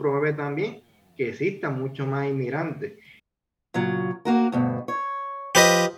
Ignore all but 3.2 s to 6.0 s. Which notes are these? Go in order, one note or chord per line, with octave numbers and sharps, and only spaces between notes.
A#2 C#3 F#3
A#3 F#4 A#4
D2 G2 B2
C#5
F3 G4 B4 D#5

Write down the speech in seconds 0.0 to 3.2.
promueve también que existan mucho más inmigrantes.